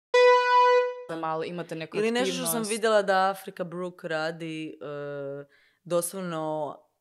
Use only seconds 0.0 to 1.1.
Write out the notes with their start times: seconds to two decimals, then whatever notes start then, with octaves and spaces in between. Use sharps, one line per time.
0.14 B4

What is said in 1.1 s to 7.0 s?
se malo, imate neku Ili nešto što sam aktivnost. vidjela da Afrika Brook radi e, doslovno